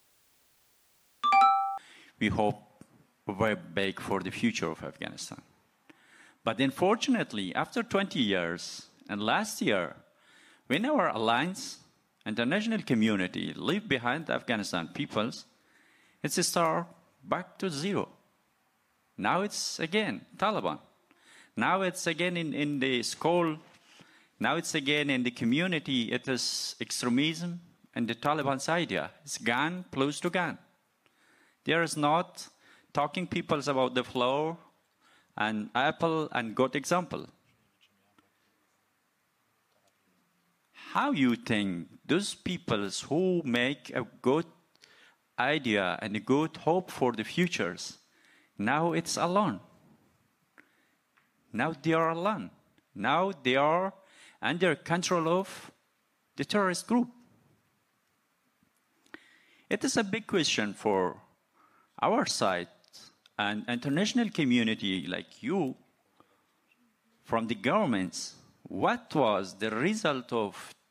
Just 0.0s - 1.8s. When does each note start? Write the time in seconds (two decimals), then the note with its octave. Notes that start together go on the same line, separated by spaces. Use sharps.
1.24 D6
1.32 G5
1.41 E6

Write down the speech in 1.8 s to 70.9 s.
We hope very big for the future of Afghanistan. But unfortunately, after 20 years and last year, when our alliance international community leave behind the Afghanistan peoples, it's a start back to zero. Now it's again Taliban. Now it's again in, in the school. Now it's again in the community. It is extremism and the Taliban's idea. It's gun close to gun. There is not talking peoples about the floor and apple and good example. how you think those peoples who make a good idea and a good hope for the futures, now it's alone. Now they are alone. Now they are under control of the terrorist group. It is a big question for our side and international community like you from the governments. What was the result of